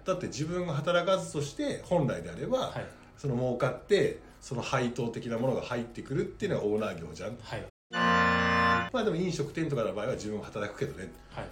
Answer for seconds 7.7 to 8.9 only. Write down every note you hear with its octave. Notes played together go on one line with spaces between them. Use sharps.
F2 A#2 F3 F#6 A6